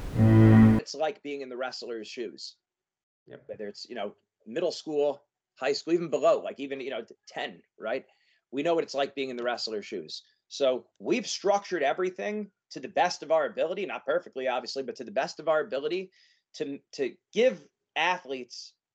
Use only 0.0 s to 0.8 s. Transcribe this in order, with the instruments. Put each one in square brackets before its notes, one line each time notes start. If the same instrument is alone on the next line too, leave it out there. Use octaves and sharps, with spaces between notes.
[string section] A1 A2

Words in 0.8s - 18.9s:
it's like being in the wrestler's shoes. Yep. Whether it's you know middle school, high school, even below, like even you know ten, right? We know what it's like being in the wrestler's shoes. So we've structured everything to the best of our ability, not perfectly, obviously, but to the best of our ability to to give athletes